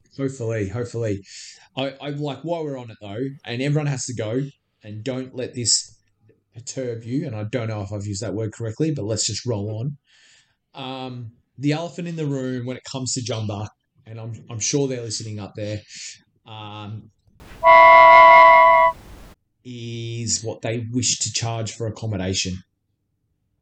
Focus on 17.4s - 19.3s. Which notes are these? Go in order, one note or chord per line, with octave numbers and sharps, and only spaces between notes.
E5 F5 B5 C#6